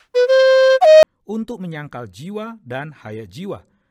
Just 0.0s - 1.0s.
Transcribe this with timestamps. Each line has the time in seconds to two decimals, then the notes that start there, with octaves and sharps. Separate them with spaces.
0.15 B4
0.28 C5
0.81 F#5
0.85 D#5